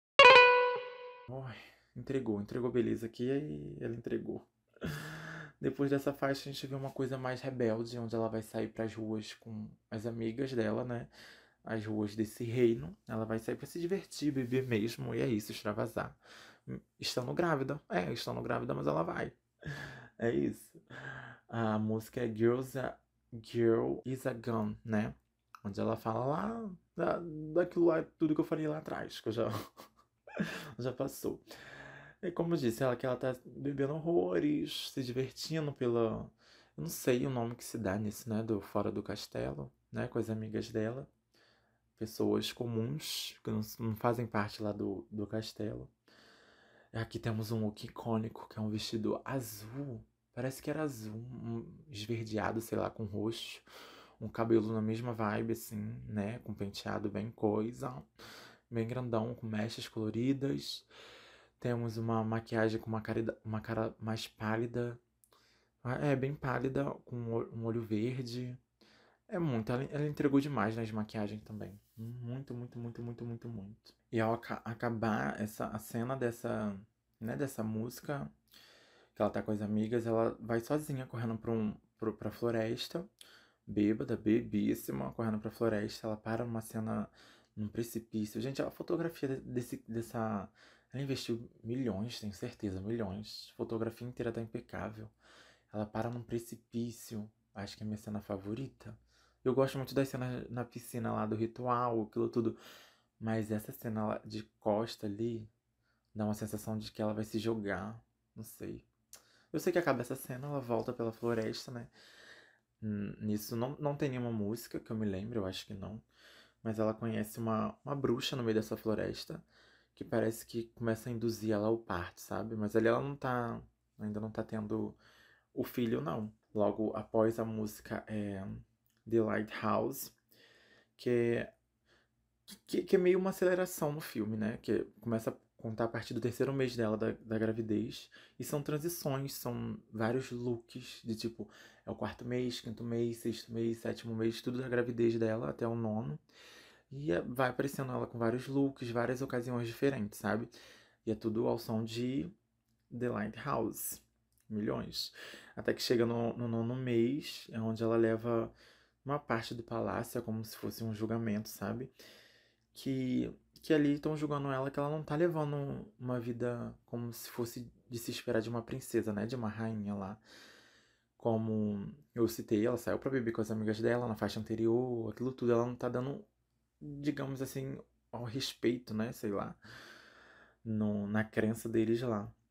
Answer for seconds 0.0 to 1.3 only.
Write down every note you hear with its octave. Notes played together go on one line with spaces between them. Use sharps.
C#5
B4
C5
B4